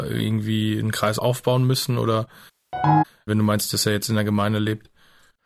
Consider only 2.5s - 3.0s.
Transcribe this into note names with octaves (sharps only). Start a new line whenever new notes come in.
F#5
D#3 G#5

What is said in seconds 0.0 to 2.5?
irgendwie einen Kreis aufbauen müssen oder